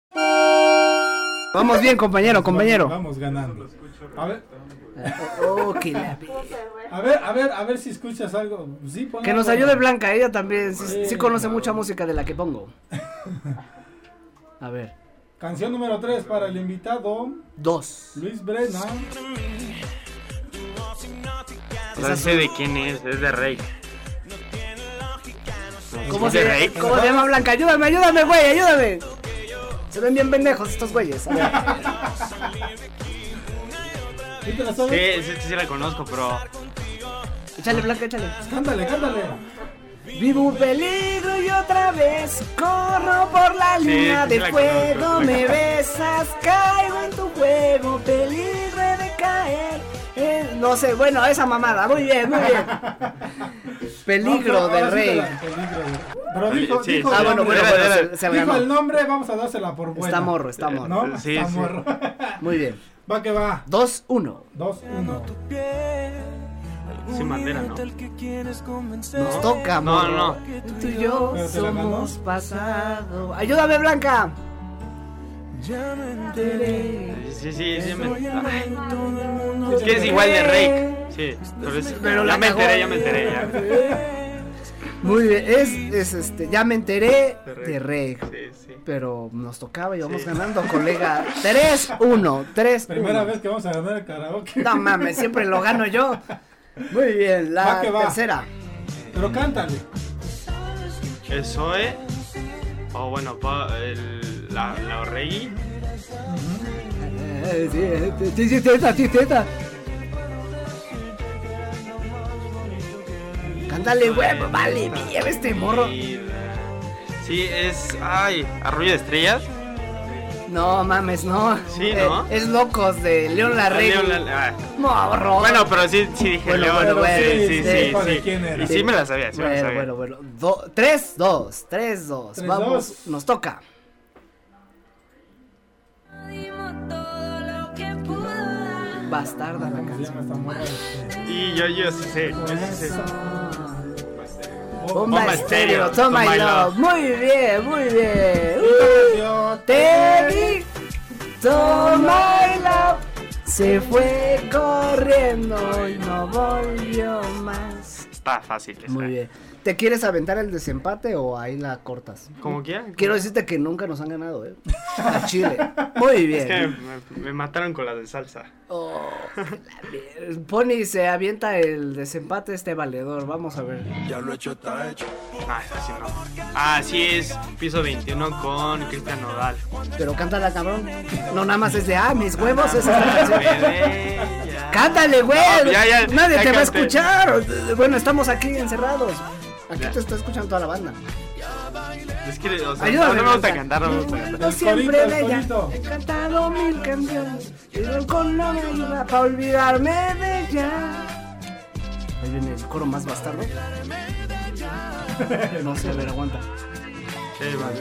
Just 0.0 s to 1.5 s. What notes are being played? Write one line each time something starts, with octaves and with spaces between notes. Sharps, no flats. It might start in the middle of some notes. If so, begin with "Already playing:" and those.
D#4 F#4 G5 F6